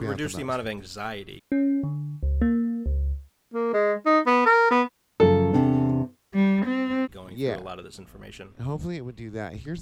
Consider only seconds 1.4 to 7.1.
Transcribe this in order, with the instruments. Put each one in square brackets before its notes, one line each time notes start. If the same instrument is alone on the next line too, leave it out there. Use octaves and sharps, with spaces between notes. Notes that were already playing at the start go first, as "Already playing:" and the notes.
[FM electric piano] C#4
D3
C#2
A#3
C#2
[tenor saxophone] A#3
G#3
D#4
B3
A#4
B3
[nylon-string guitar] F#2 C#3 F3 [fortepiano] A4
[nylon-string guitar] E2 C3 D4
[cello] G3
C4